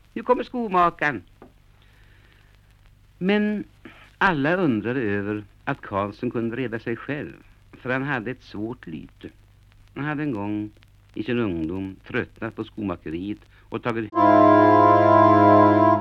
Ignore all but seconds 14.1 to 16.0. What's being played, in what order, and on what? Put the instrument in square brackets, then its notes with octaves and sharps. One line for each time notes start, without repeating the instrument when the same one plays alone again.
[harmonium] G#2 E4 F4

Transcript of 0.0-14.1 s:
Nu kommer skomakaren. Men alla undrade över att Karlsson kunde reda sig själv för han hade ett svårt lyte. Han hade en gång i sin ungdom tröttnat på skomakeriet och tagit